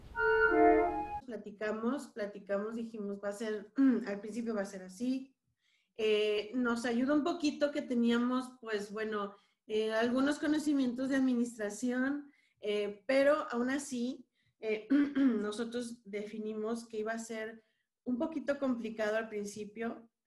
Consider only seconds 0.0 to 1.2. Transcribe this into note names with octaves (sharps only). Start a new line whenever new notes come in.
A4 A#5 F6 F#6
D#4 F4 A4 F5
G#5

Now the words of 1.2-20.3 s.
platicamos, platicamos, dijimos, va a ser, al principio va a ser así. Eh, nos ayuda un poquito que teníamos, pues bueno, eh, algunos conocimientos de administración, eh, pero aún así, nosotros definimos que iba a ser un poquito complicado al principio,